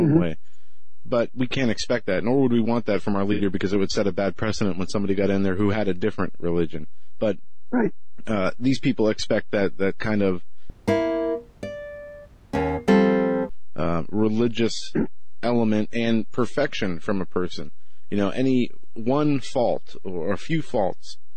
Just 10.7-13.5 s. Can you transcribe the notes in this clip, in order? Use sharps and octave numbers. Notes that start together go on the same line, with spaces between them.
A#3 E4
D5
D#2 C#4
F3 G3 C4 F4 A4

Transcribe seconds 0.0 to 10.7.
own mm-hmm. way. But we can't expect that, nor would we want that from our leader because it would set a bad precedent when somebody got in there who had a different religion. But right. Uh, these people expect that that kind of